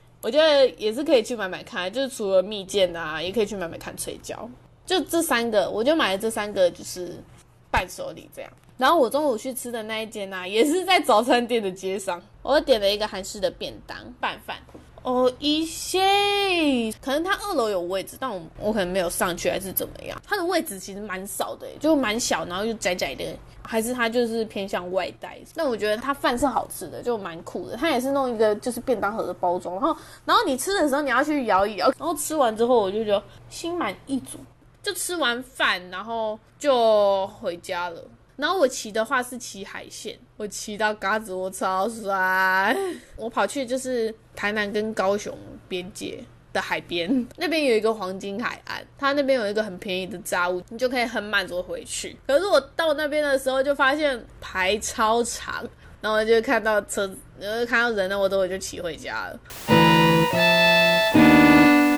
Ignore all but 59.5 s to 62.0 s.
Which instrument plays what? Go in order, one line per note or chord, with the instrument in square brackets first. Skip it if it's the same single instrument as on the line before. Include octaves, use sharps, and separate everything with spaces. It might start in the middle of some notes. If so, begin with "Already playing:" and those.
[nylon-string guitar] D2 E3 [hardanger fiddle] B4 A#5
[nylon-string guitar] F3 [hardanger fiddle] E5 A5
[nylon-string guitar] D#2 D#4 [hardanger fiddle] B3 D4